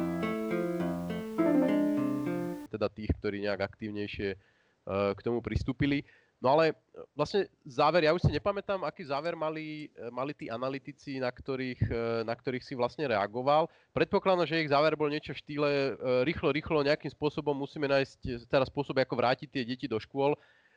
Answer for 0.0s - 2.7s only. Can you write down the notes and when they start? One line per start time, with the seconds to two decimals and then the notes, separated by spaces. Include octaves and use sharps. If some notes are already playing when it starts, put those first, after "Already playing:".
Already playing: F2 E4
0.23 A3
0.51 F3
0.80 F2
1.10 A3
1.38 F3 E4
1.46 D4
1.55 C4
1.62 D4
1.68 G#3
1.97 C3
2.26 F3